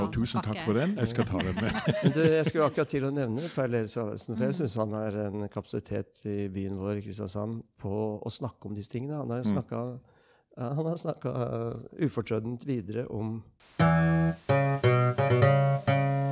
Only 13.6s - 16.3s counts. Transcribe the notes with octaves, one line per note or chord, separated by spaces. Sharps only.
E2 E3
C#3
B2
C#3
B2
C#3
C#3